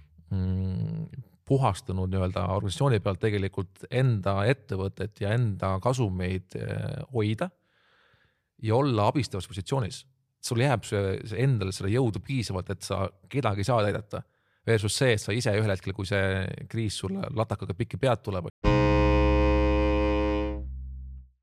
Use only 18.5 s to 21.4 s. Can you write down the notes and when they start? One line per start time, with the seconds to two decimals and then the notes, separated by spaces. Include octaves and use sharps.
18.64 C2 G#2 B3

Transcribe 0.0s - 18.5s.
mm, puhastunud nii-öelda organisatsiooni pealt tegelikult enda ettevõtet ja enda kasumeid eh, hoida ja olla abistavas positsioonis. sul jääb see, see endal seda jõudu piisavalt, et sa kedagi saad aidata. Versus see, et sa ise ühel hetkel, kui see kriis sulle latakaga pikki pead tuleb,